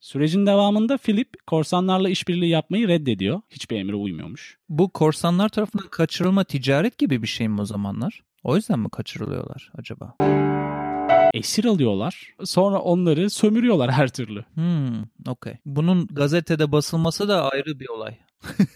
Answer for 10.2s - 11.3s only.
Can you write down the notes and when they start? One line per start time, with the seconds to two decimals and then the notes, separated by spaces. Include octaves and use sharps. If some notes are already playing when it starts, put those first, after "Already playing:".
Already playing: D2 D3 G3 F#5 G#5
11.09 E5 F#5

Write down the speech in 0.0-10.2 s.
Sürecin devamında Philip korsanlarla işbirliği yapmayı reddediyor. Hiçbir emre uymuyormuş. Bu korsanlar tarafından kaçırılma ticaret gibi bir şey mi o zamanlar? O yüzden mi kaçırılıyorlar acaba?